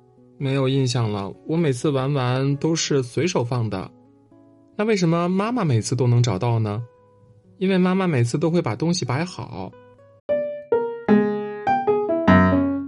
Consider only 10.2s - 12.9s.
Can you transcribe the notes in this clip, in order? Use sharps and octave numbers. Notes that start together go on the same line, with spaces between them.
D5
A#4
G#3
G5
G#4
E4
F#2
C#4